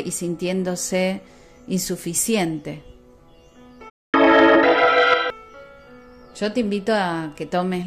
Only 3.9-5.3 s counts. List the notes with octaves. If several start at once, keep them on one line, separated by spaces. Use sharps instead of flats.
C#4 E4 A4 D#5
B4 E5 F5 G5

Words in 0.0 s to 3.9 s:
y sintiéndose insuficiente.